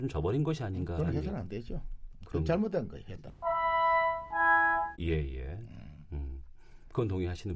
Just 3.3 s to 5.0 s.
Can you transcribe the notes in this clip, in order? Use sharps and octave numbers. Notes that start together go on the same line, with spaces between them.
E5 B5
E4 G#5